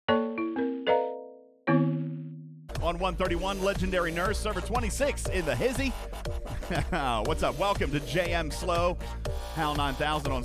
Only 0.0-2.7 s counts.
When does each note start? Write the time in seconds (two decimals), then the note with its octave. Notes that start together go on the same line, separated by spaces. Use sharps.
0.08 A#3 A4 C#5 D5 A5 C#6
0.38 E4
0.56 C4 A#4
0.87 A4 B4 D5 D#5 F5 A#5
1.67 D#3 B3 C4 E4 C#5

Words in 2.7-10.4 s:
on 131. Legendary Nurse server 26 in the Hizzy. What's up? Welcome to JM Slow. Hal 9000 on